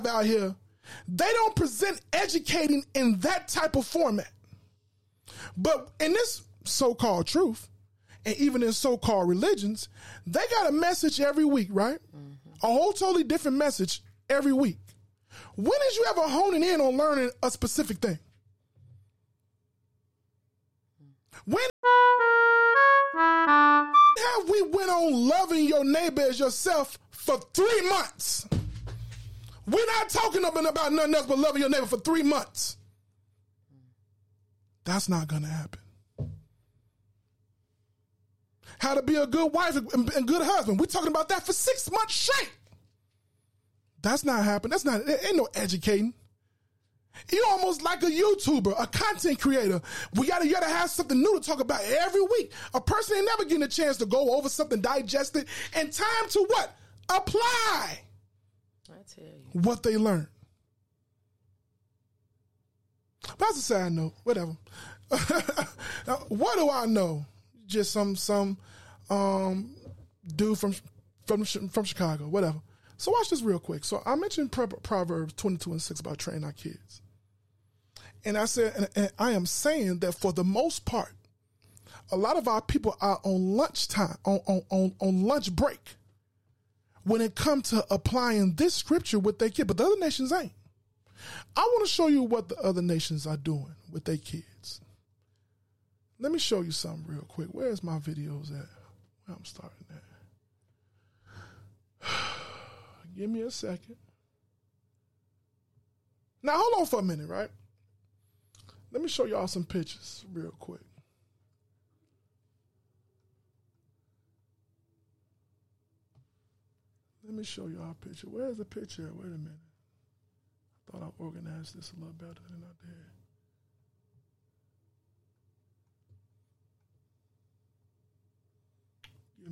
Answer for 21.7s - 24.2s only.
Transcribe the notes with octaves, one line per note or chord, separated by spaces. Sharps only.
B4
A#4
C#5
E4
D4
D6